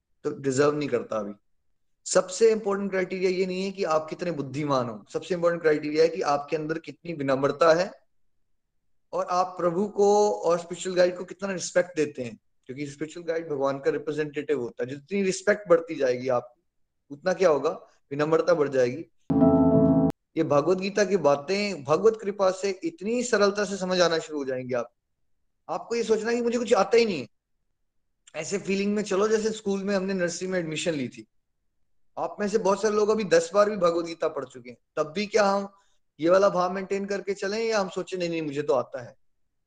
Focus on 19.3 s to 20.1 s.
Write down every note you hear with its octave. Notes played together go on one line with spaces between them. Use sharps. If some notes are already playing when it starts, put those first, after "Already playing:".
Already playing: F2 C#3 E3 A3
F2 E5
C#3 E3 A3